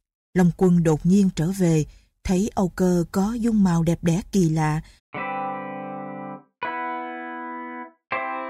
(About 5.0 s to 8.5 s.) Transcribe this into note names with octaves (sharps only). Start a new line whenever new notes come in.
D3 G3 C4 G4 B4
B3 E4 B4
C4 E4 G4 C5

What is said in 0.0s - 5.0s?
Long Quân đột nhiên trở về, thấy Âu Cơ có dung màu đẹp đẽ kỳ lạ,